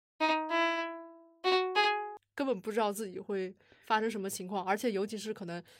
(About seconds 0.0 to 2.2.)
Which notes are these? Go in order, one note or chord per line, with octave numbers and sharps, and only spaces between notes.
D#4
E4
F#4
G#4